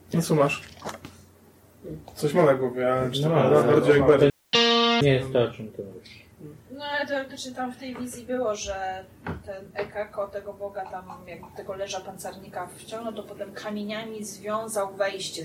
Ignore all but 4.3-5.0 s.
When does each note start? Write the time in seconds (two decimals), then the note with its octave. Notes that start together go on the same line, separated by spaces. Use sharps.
4.55 A#3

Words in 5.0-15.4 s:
nie jest to, o czym ty mówisz. No ale teoretycznie tam w tej wizji było, że ten Ekako, tego boga tam, jak tego leża pancernika wciągnął, to potem kamieniami związał wejście,